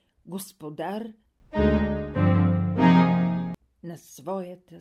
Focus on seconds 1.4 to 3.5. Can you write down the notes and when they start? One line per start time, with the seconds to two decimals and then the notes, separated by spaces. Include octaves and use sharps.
1.54 D2 D3 G#3 D#4
2.15 G2 D3 F3 C4
2.76 C3 F3 A#3 D#4 G#4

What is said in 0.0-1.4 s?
господар